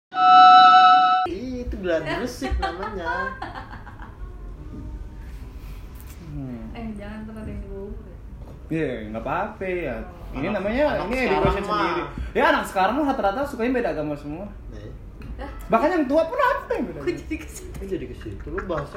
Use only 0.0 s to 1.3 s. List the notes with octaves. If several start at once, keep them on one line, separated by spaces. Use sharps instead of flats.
F#5 E6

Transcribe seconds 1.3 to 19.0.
Ih, itu gladi resik namanya. Eh, jangan pernah ada yang dibohong Iya, nggak apa-apa ya. Ini Anak- namanya anak ini education mah. sendiri. Ya anak sekarang mah rata-rata sukanya beda agama semua. Hah? Bahkan yang tua pun ada yang beda. Gue agama. jadi ke sini ini jadi ke situ lu bahasa